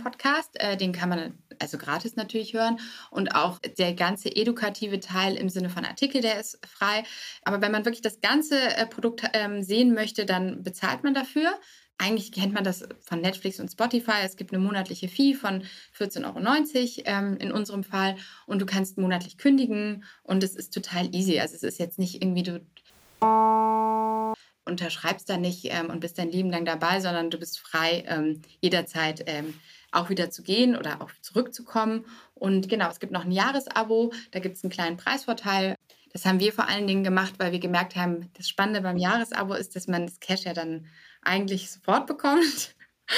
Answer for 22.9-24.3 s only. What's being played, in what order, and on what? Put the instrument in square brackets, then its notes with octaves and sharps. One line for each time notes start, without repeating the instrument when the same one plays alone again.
[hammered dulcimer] A3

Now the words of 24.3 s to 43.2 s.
unterschreibst da nicht ähm, und bist dein Leben lang dabei, sondern du bist frei, ähm, jederzeit ähm, auch wieder zu gehen oder auch zurückzukommen. Und genau, es gibt noch ein Jahresabo, da gibt es einen kleinen Preisvorteil. Das haben wir vor allen Dingen gemacht, weil wir gemerkt haben, das Spannende beim Jahresabo ist, dass man das Cash ja dann eigentlich sofort bekommt.